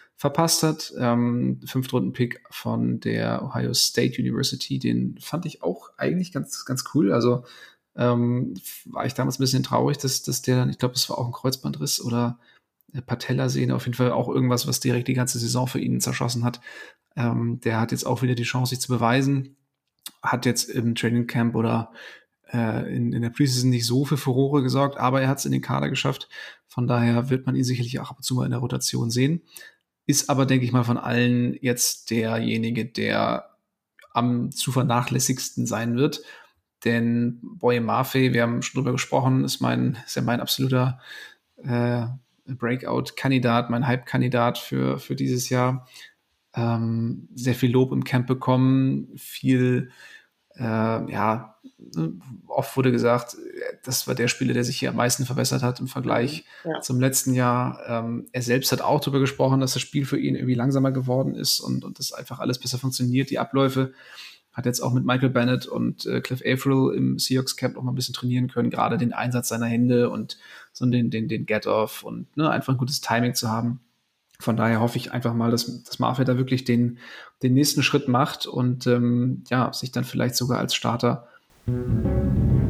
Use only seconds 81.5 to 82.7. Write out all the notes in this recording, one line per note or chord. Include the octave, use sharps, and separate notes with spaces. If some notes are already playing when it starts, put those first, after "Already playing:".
B2
A#1 A2
C#2 F#3 C4 C#4
D#1 C2
F1 C2 A2 D3
F#1 B1 C3 D#3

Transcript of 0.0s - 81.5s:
verpasst hat. Ähm, Fünftrunden-Pick von der Ohio State University, den fand ich auch eigentlich ganz, ganz cool. Also ähm, war ich damals ein bisschen traurig, dass, dass der dann, ich glaube, es war auch ein Kreuzbandriss oder Patella-Sehne, auf jeden Fall auch irgendwas, was direkt die ganze Saison für ihn zerschossen hat. Ähm, der hat jetzt auch wieder die Chance, sich zu beweisen. Hat jetzt im Training Camp oder äh, in, in der Preseason nicht so für Furore gesorgt, aber er hat es in den Kader geschafft. Von daher wird man ihn sicherlich auch ab und zu mal in der Rotation sehen. Ist aber, denke ich mal, von allen jetzt derjenige, der am zu vernachlässigsten sein wird. Denn Boy Mafe, wir haben schon drüber gesprochen, ist mein, ist ja mein absoluter äh, Breakout-Kandidat, mein Hype-Kandidat für, für dieses Jahr. Ähm, sehr viel Lob im Camp bekommen, viel, äh, ja, oft wurde gesagt, das war der Spieler, der sich hier am meisten verbessert hat im Vergleich ja. zum letzten Jahr. Ähm, er selbst hat auch darüber gesprochen, dass das Spiel für ihn irgendwie langsamer geworden ist und, und das einfach alles besser funktioniert, die Abläufe hat jetzt auch mit Michael Bennett und äh, Cliff Averill im Seahawks Camp noch mal ein bisschen trainieren können, gerade den Einsatz seiner Hände und so den, den, den Get-Off und ne, einfach ein gutes Timing zu haben. Von daher hoffe ich einfach mal, dass, dass Marfeld da wirklich den, den nächsten Schritt macht und ähm, ja, sich dann vielleicht sogar als Starter